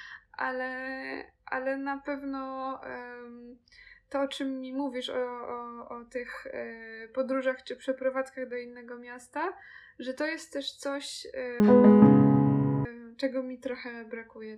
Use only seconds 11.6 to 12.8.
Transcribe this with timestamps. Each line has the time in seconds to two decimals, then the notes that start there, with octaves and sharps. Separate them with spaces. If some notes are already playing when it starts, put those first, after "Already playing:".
Already playing: G#3
11.68 B3
11.84 G#3
12.02 C#3